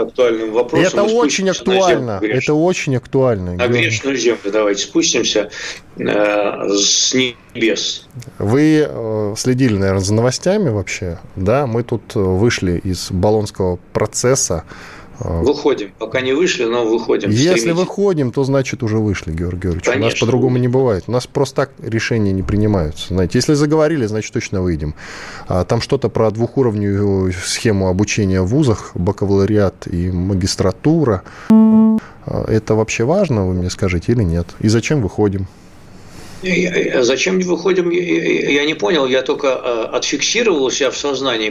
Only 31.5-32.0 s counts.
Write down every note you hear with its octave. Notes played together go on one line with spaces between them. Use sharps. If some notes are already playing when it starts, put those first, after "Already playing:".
Already playing: A3